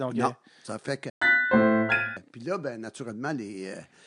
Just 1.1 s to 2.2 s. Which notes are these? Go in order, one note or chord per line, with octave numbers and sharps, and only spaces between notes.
F#6 A6 B6
A2 C5
F6 G#6 A6 D#7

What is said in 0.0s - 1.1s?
Donc, Non, euh, ça fait que...